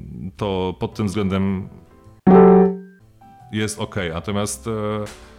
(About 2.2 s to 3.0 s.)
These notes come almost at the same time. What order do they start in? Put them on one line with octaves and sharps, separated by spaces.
F#3 G4 A4